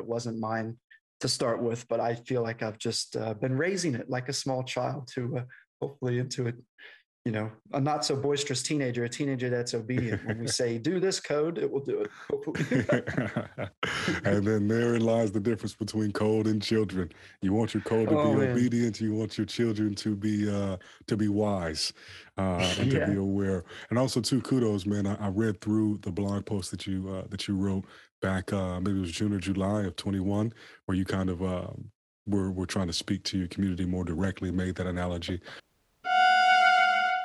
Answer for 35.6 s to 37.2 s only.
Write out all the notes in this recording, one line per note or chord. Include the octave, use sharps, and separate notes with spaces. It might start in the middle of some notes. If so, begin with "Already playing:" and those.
F5 F#5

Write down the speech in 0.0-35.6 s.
It wasn't mine to start with, but I feel like I've just uh, been raising it like a small child to uh, hopefully into it you know, a not so boisterous teenager, a teenager that's obedient. When we say, do this code, it will do it. and then therein lies the difference between code and children. You want your code to oh, be man. obedient. You want your children to be uh, to be wise uh, and yeah. to be aware. And also, too, kudos, man. I, I read through the blog post that you uh, that you wrote back, uh, maybe it was June or July of 21, where you kind of um, we're, we're trying to speak to your community more directly, made that analogy